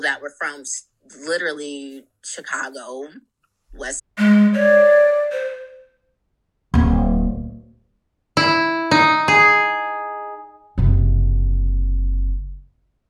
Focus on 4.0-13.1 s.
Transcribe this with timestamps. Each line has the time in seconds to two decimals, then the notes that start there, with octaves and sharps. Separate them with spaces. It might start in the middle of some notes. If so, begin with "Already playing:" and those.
4.18 G#3
4.54 C#5 D5
5.32 C5
6.74 D1 A#3
8.37 E4
8.91 D#4
9.28 G#4
10.78 F#1 C3